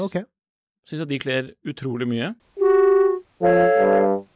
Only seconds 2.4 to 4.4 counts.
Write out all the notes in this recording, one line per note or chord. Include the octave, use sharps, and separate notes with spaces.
F#4 G4
F3 A4 C#5 F5
G2